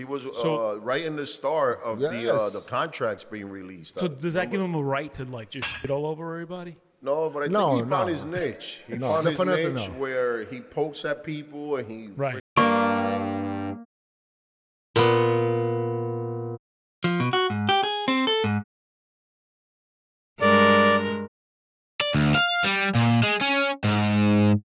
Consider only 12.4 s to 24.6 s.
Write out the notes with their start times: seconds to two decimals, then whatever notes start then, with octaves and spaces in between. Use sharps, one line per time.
12.57 G2 A#3 D5 C#6
14.96 A#2 B3
17.04 F3
17.20 B2
17.33 F#4
17.50 G#2
17.69 G4
17.83 G#4
18.08 C4
18.27 A4
18.44 G#2
20.41 G2 G#3 A#4 D5
22.01 D5
22.15 D2
22.35 F5
22.64 G3
22.95 A#2
23.23 G#3
23.41 C#4
23.84 G#2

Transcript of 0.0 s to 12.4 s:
He was So- uh, right in the start of the uh, the contracts being released. so does that give him a right to like just shit all over everybody? No, but I think No, he found no. his niche. He No, found his niche no. where he pokes at people and he Right.